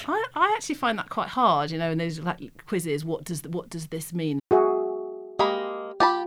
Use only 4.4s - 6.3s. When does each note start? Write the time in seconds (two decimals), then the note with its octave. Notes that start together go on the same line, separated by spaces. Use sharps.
4.51 F#4 G#4 E5
5.39 G#3 A#3 G4 B5
6.00 F4 G4 A5 B5